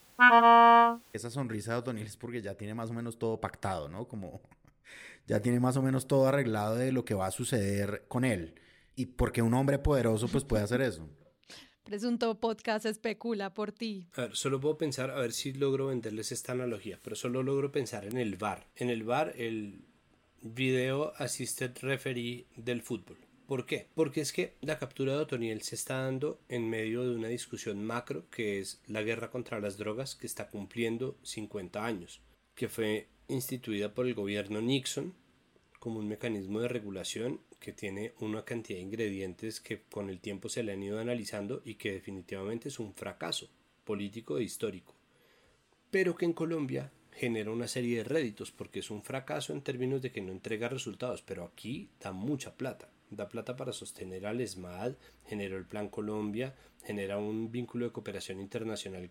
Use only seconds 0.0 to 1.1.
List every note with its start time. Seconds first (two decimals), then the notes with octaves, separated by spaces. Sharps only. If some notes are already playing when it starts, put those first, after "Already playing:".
0.20 B3
0.30 A#3
0.41 A#3